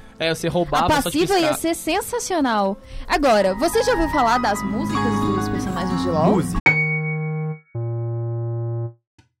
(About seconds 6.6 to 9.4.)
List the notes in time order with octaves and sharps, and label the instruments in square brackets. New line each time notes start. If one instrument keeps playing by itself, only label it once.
[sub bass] D#3 [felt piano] C#7
[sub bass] A#2